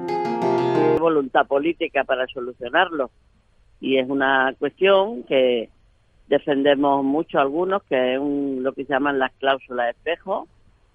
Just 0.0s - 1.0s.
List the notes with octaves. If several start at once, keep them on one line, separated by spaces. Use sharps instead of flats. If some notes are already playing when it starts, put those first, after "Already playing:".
Already playing: F3 C4
G#4
A#3
C3 F3
C3
D#3 G#3